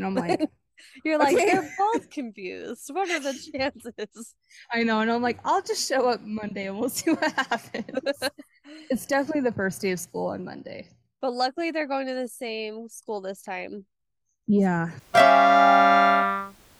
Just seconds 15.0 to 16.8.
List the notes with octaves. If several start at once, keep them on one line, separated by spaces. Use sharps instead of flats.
G3 C#4 E5 F5 G5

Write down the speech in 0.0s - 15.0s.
And I'm like, You're like, Okay. they're both confused. What are the chances? I know. And I'm like, I'll just show up Monday and we'll see what happens. it's definitely the first day of school on Monday. But luckily, they're going to the same school this time. Yeah,